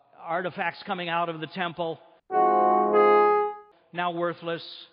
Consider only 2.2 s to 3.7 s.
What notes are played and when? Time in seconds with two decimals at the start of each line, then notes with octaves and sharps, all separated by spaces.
2.30 G#2 F3 G#3 C4 F#4
2.94 G#4